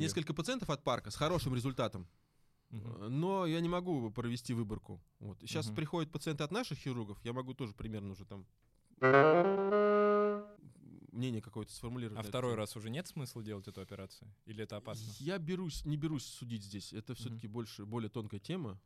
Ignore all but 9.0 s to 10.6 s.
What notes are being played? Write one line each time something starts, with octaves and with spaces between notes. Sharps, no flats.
C3
C#3
D#3
F3
G3
G3
G#3